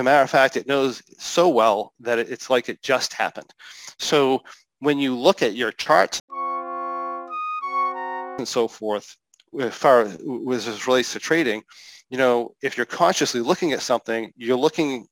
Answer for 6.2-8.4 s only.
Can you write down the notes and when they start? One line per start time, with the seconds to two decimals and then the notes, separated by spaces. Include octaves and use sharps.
6.31 C4 F4 C#6
6.64 C#6
7.30 D#6
7.62 C4 F#4 C#6
7.94 A#5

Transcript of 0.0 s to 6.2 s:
matter of fact, it knows so well that it's like it just happened. So when you look at your charts